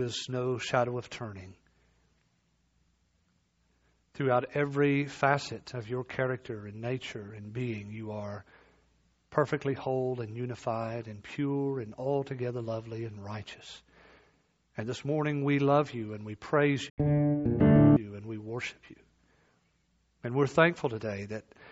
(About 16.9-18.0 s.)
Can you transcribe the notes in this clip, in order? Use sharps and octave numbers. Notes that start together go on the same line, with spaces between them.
D3
A#2
G2 D3 A3 D4
A2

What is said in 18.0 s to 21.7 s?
you and we worship you. And we're thankful today that